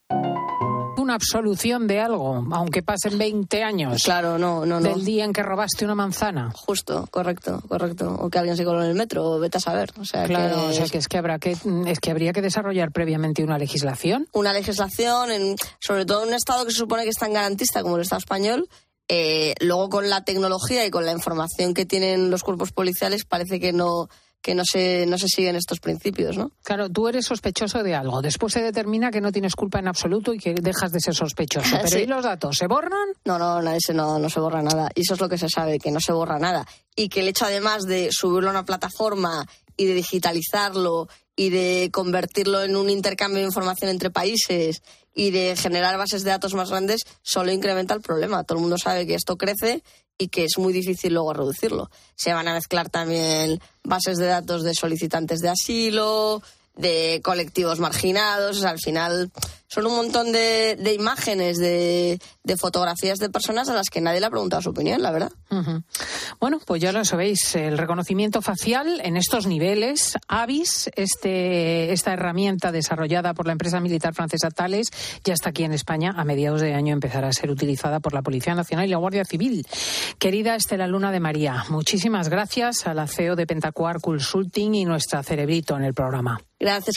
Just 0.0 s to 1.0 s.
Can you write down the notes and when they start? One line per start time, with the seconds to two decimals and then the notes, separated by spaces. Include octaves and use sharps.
0.10 C#3 F3 G#3 F#5
0.23 F5
0.36 B5
0.48 B5
0.61 B2 G#3 C6